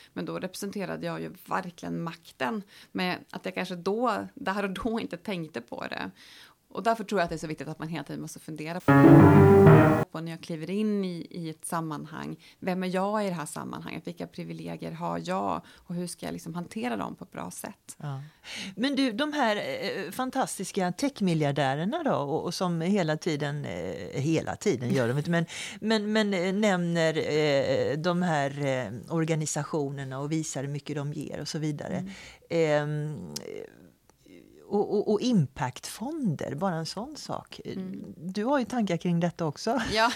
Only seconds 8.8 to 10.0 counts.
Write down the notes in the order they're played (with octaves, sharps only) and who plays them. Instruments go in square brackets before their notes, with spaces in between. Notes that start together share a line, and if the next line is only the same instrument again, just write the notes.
[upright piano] C#3
[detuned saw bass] D3 [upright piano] E3
[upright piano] G2
G3
G3
[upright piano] A#1 [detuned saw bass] D#3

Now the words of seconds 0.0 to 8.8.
Men då representerade jag ju verkligen makten. Men att jag kanske då, där och då inte tänkte på det. Och därför tror jag att det är så viktigt att man hela tiden måste fundera